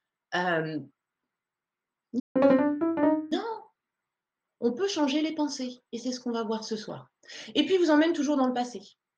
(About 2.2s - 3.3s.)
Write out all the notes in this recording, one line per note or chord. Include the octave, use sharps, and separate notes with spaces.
C4
C#4
C4
D4
E4
D4
D#4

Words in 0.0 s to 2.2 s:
non,